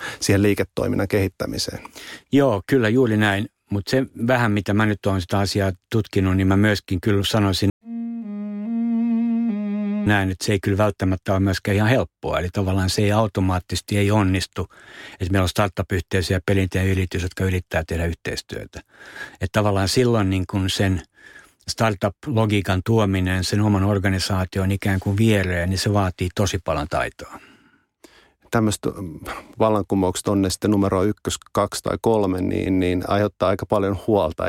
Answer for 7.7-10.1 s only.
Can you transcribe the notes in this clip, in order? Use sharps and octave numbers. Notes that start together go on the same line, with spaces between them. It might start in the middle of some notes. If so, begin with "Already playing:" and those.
A#3
G#3
A#3
G#3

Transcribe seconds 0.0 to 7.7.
siihen liiketoiminnan kehittämiseen. Joo, kyllä juuri näin. Mutta se vähän, mitä mä nyt olen sitä asiaa tutkinut, niin mä myöskin kyllä sanoisin